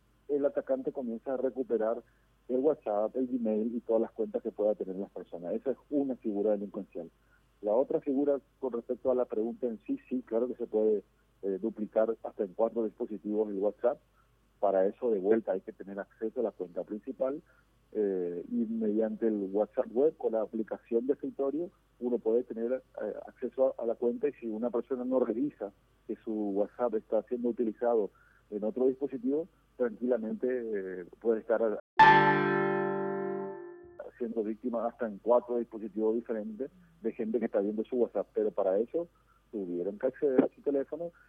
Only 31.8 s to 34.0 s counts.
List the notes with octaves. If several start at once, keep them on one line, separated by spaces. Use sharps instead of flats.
D3 G3 F4 A5 A6